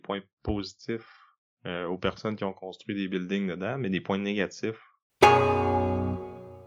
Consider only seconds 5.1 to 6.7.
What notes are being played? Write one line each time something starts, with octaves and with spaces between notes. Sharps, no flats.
B1 F#2 G#4 C#5 G#5